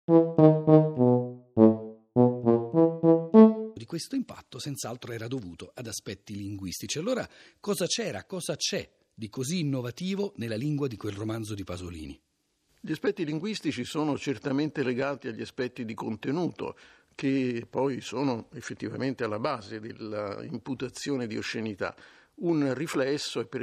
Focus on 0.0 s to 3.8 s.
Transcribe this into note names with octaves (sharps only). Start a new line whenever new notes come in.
E3
D#3
D#3
B2
A2
B2
A#2
E3
E3
A3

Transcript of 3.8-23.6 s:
di questo impatto senz'altro era dovuto ad aspetti linguistici. Allora cosa c'era, cosa c'è di così innovativo nella lingua di quel romanzo di Pasolini? Gli aspetti linguistici sono certamente legati agli aspetti di contenuto, che poi sono effettivamente alla base dell'imputazione di oscenità. Un riflesso è per